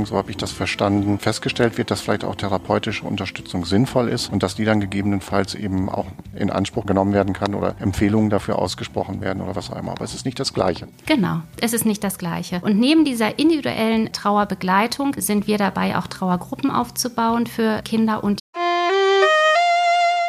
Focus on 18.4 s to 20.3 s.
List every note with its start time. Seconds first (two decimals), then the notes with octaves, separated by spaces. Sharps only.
18.57 F4
18.90 G4
19.22 D#5
19.55 F5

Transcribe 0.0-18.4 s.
so habe ich das verstanden, festgestellt wird, dass vielleicht auch therapeutische Unterstützung sinnvoll ist und dass die die dann gegebenenfalls eben auch in Anspruch genommen werden kann oder Empfehlungen dafür ausgesprochen werden oder was auch immer. Aber es ist nicht das Gleiche. Genau, es ist nicht das Gleiche. Und neben dieser individuellen Trauerbegleitung sind wir dabei, auch Trauergruppen aufzubauen für Kinder und